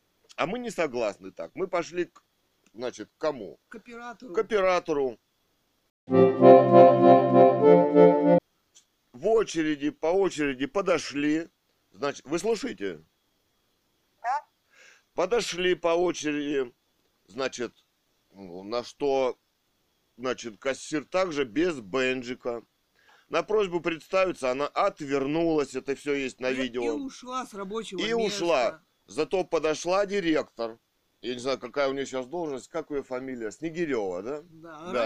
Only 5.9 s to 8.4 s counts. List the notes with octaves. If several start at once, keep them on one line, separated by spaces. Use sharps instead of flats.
A2 F3 C4 G4
C3 G3 C4 F4
C3 G3 C4 F4
C3 G3 C4 F4
C3 G3 C4 F4
F3 D4 A4
F3 D4 A4
F3 D4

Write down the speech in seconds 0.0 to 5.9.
А мы не согласны так. Мы пошли к, значит, к кому? К оператору. К оператору.